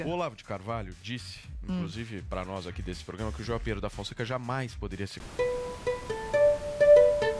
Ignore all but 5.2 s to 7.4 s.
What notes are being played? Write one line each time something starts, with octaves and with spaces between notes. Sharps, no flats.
B4
B4
A4
D5
D5
B4
A4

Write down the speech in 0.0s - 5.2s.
O Olavo de Carvalho disse, Hum. inclusive para nós aqui desse programa, que o João Pinheiro da Fonseca jamais poderia ser